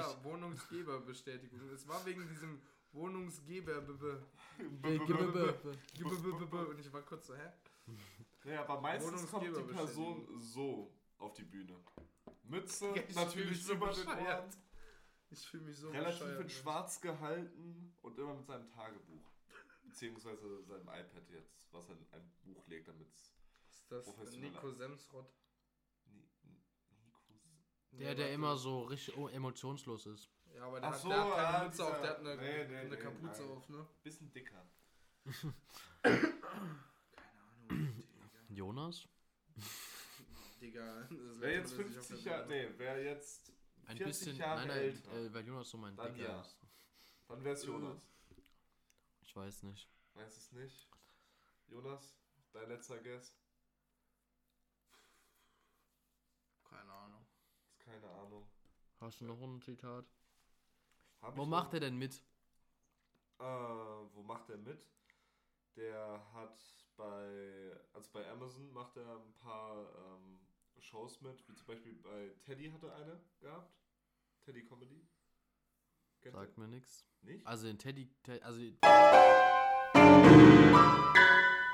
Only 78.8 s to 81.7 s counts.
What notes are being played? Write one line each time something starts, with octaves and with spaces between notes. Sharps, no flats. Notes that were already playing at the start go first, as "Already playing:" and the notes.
D5 E5 G#5
C5 F#5 G5 C6
F#2 C#3 D4 D5 C7 D7
D#2 G#2 B2 D3 D#3 F3
B5 D6 E6
B5 F#6 G#6 A6 B6